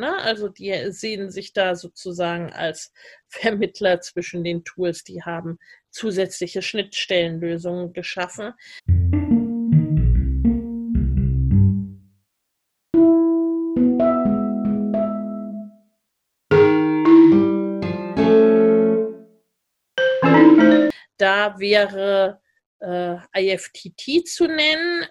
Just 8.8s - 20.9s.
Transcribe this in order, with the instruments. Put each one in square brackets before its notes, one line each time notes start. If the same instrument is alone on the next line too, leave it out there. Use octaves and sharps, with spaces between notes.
[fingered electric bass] F2
D4
A#3
D#3
A#1
C2
A#3
C2
C2
G2
[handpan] E4
B3
E5
G#3
G#3
E5
[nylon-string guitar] D#3 [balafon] G#4
[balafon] E4
[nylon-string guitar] G3
[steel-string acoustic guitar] F3
F3 A3 C#4
[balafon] C5
E3 C4 C#4 F4 A4 D5
D#4 E4
A3 D#4 C5
D5